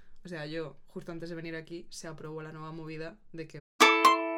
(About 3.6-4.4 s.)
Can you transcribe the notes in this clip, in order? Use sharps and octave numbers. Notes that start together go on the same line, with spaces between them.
E4 A4 D6
C6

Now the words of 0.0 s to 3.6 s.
O sea, yo, justo antes de venir aquí, se aprobó la nueva movida de que